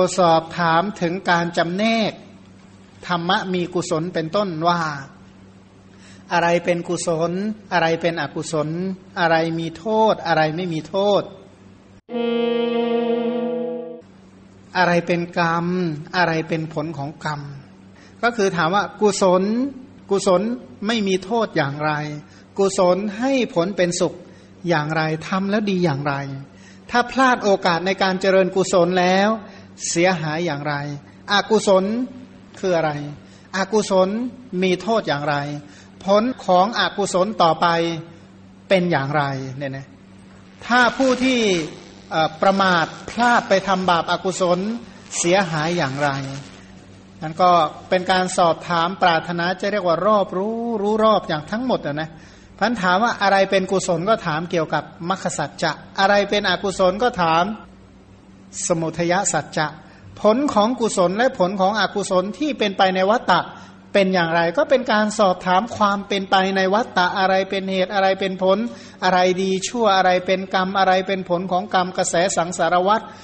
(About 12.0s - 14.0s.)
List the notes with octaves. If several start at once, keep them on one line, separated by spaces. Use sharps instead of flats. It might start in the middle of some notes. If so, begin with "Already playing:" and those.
E3 A#3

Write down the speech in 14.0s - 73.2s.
อะไรเป็นกรรมอะไรเป็นผลของกรรมก็คือถามว่ากุศลกุศลไม่มีโทษอย่างไรกุศลให้ผลเป็นสุขอย่างไรทำแล้วดีอย่างไรถ้าพลาดโอกาสในการเจริญกุศลแล้วเสียหายอย่างไรอกุศลคืออะไรอกุศลมีโทษอย่างไรผลของอกุศลต่อไปเป็นอย่างไรเนี่ยนะถ้าผู้ที่ประมาทพลาดไปทำบาปอากุศลเสียหายอย่างไรนั่นก็เป็นการสอบถามปรารถนาจะเรียกว่ารอบรู้รู้รอบอย่างทั้งหมดนะนะพันถามว่าอะไรเป็นกุศลก็ถามเกี่ยวกับมรรคสัจจะ อะไรเป็นอกุศลก็ถามสมุทยสัจจะผลของกุศลและผลของอกุศลที่เป็นไปในวัฏฏะเป็นอย่างไรก็เป็นการสอบถามความเป็นไปในวัฏฏะอะไรเป็นเหตุอะไรเป็นผลอะไรดีชั่วอะไรเป็นกรรมอะไรเป็นผลของกรรมกระแสสังสารวัฏ